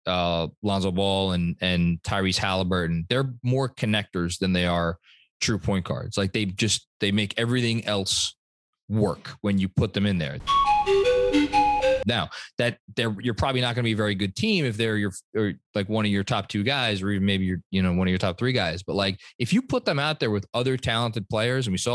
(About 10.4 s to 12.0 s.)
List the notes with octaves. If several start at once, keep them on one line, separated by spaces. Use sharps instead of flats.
C#6
G#5
G4
B4
D4
G#5
C5